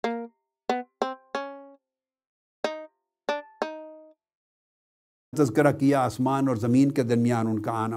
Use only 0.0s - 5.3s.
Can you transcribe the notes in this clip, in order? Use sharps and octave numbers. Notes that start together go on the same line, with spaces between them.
A#3
B3
C4
C#4
D#4
D4
D#4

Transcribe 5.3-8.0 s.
تذکرہ کیا، آسمان اور زمین کے درمیان ان کا آنا